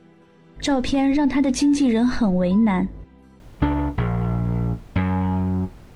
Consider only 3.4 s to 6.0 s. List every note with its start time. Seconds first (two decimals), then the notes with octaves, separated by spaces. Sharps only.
3.61 C#2 D4
3.98 A#1
4.96 F#2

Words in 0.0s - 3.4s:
照片让她的经纪人很为难，